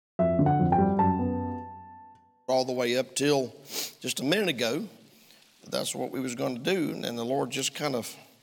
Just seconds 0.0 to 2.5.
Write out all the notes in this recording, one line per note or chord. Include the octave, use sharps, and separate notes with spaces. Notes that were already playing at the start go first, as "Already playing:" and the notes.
F2 E5
D3
F#5
F2
G5
G3
F#2 A5
B3